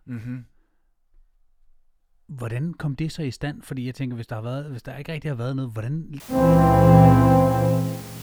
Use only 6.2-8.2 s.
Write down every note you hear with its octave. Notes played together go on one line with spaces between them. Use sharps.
C#2 A#2 E3 C4